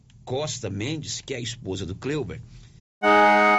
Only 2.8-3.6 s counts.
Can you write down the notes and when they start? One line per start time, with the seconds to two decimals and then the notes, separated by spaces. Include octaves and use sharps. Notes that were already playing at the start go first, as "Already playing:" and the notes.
3.03 G#3 D#4 G#4 F#5